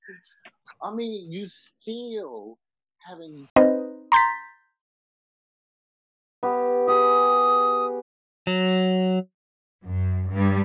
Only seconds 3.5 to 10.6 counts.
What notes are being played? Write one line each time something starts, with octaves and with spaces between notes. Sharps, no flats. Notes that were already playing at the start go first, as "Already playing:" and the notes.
C4 D#4 B4 C5 D#5
A#5 C6 G6 A6 B6
B3 G4
G4 G#4 D#6
F#3
F#2
G2 G3